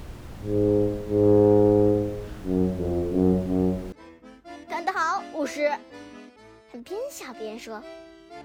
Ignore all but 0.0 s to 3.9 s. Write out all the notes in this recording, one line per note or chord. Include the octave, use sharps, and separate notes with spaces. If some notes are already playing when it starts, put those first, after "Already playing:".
G#2
G#2
F#2
F2
F#2
F#2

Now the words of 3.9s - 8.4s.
干得好，巫师！他边笑边说。